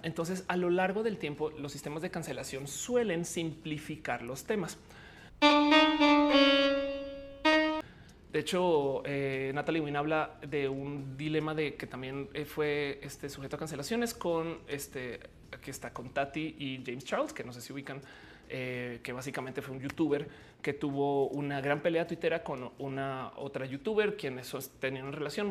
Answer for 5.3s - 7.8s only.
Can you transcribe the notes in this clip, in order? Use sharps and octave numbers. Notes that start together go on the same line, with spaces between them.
D4
D#4
D4
C#4
D#4